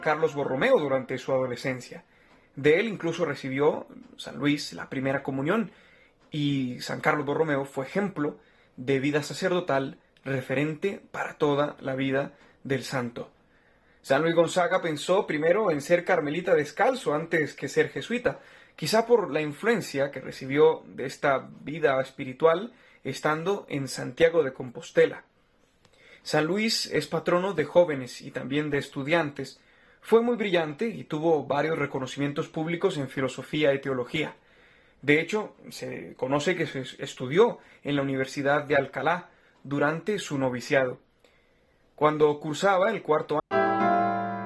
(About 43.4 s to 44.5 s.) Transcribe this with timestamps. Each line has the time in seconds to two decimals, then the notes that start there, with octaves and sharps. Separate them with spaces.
43.51 A2 G3 E4 G4
43.66 E4
43.79 A2 G3 F4